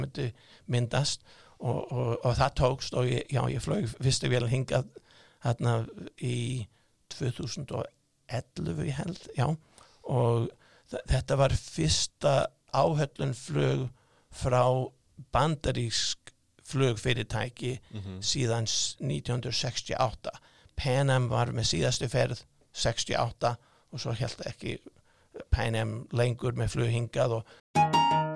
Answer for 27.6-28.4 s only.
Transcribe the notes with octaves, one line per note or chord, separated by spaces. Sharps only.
D#3 G#5
C#4 A#5
D#3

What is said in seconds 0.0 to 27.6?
myndi myndast og, og, og það tókst og ég, já ég flög fyrsta vél hingað hérna í 2011 ég held já og þetta var fyrsta áhöllun flög frá bandarísk flugfyrirtæki mm -hmm. síðan 1968 Pan Am var með síðastu ferð 68 og svo held ekki Pan Am lengur með flughingað og